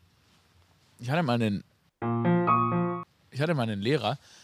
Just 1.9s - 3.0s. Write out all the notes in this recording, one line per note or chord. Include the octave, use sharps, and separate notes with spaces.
A#2
F3
A#2 C#6 D#6
F3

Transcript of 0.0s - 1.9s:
Ich hatte mal einen,